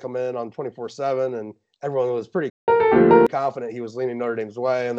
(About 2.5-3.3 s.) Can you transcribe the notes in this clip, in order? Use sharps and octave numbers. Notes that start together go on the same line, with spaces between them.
A#4
A4
D#2 D3 F3 A3 G4
A#4